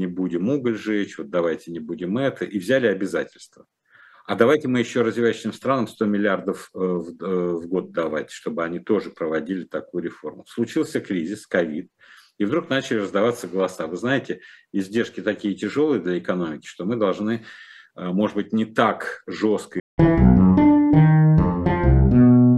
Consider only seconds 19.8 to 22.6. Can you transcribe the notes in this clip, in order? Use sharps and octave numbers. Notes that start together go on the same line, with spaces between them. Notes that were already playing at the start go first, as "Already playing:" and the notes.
E3
B1
F#2
D4
D#3
F2
F3
C2
B2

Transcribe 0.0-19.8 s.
не будем уголь жечь, вот давайте не будем это, и взяли обязательства. А давайте мы еще развивающим странам 100 миллиардов э, в, э, в год давать, чтобы они тоже проводили такую реформу. Случился кризис, ковид, и вдруг начали раздаваться голоса. Вы знаете, издержки такие тяжелые для экономики, что мы должны, э, может быть, не так жестко